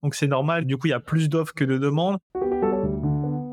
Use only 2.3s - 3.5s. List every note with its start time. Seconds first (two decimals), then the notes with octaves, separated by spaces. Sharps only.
2.35 F#4
2.41 B3 G4
2.52 G4
2.62 G3 F#4 A4
2.72 A4 C#5
2.83 D2
3.03 D3
3.24 B3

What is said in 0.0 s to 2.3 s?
Donc, c'est normal. Du coup, il y a plus d'offres que de demandes.